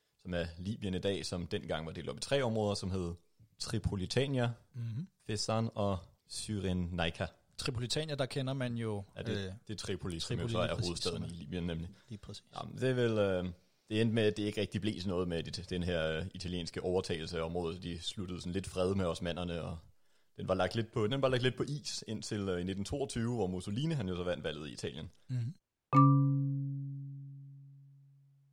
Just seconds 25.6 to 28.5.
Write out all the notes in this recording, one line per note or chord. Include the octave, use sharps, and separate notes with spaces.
C#3 C#4 D6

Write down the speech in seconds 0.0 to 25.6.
som er Libyen i dag, som dengang var delt op i tre områder, som hed Tripolitania, mm-hmm. Fezzan og Cyrenaica. Tripolitania, der kender man jo Ja, det, øh, det er Tripoli, som Tripoli, jo så er hovedstaden i Libyen nemlig. lige præcis. Jamen, det er vel... Øh, det endte med, at det ikke rigtig blev sådan noget med det, den her øh, italienske overtagelse af området. De sluttede sådan lidt fred med osmanderne, og den var lagt lidt på, den var lagt lidt på is indtil øh, i 1922, hvor Mussolini han jo så vandt valget i Italien. Mm-hmm.